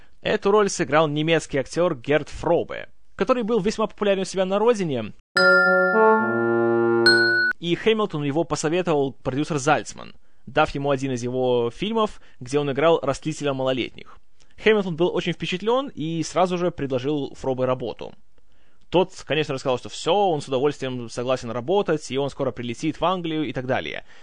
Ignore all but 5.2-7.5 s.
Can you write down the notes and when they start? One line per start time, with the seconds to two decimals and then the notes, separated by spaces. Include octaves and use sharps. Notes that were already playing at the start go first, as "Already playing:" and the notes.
5.36 F#3 F6 A6
5.65 F#3
5.93 A3
6.21 A#2
7.06 F#6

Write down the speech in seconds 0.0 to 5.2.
эту роль сыграл немецкий актер Герт Фробе, который был весьма популярен у себя на родине,